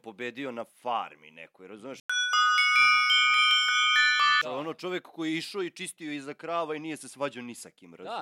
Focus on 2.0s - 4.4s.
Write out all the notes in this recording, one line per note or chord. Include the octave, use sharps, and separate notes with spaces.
F#6
D#6
C#7
D7
G7
D7
G7
F#6
A6
D6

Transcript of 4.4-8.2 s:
Da. Ali ono čovek koji je išao i čistio iza krava i nije se svađao ni sa kim, razumeš?